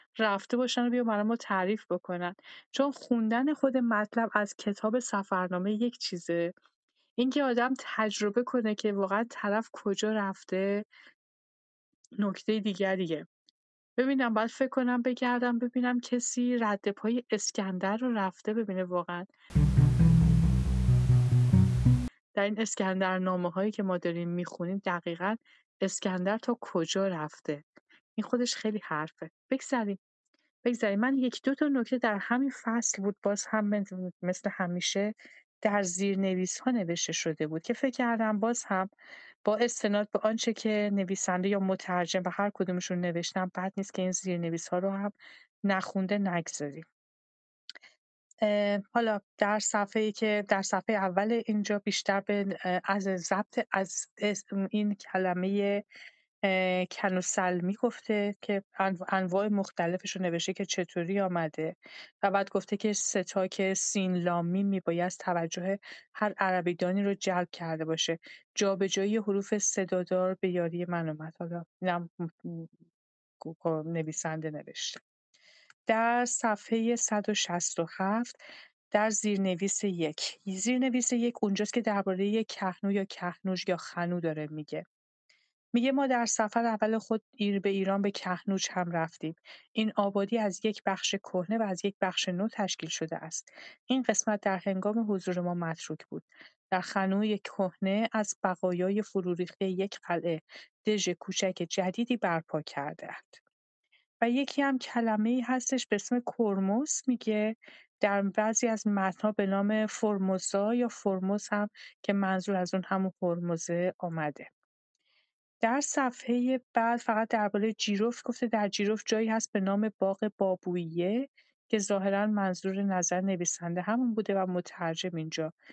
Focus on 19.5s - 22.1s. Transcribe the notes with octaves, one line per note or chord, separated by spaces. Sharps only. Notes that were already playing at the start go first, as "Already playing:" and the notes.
B1 D3
B2 D3
B1 E3
B1
B1
B1
B2
B2
B2
F#2 B2 F#3
B1
B2 B3